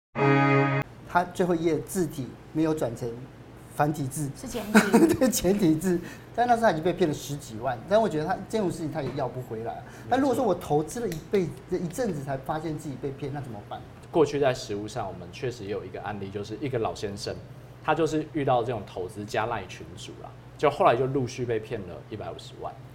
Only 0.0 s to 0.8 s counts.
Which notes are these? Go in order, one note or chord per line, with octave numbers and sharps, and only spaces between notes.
C#3 D#4 G#4